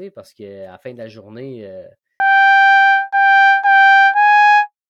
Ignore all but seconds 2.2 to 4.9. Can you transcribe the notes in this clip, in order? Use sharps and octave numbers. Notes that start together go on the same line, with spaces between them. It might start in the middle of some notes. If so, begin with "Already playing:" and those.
Already playing: G5
G5
G5
G#5